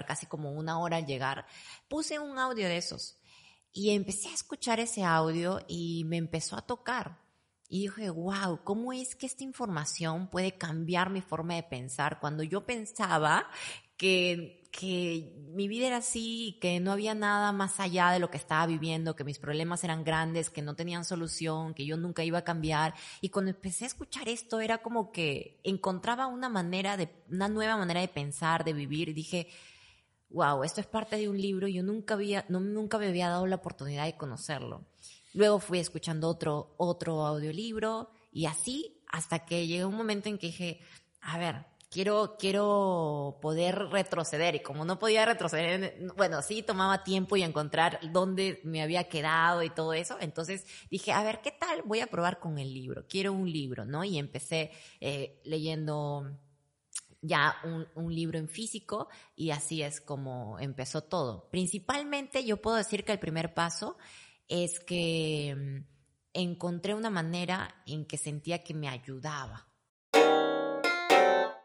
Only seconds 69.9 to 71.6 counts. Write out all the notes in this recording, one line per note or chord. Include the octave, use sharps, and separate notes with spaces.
D#3 G3 B3 C#4
F4
F#3 G3 A3 C4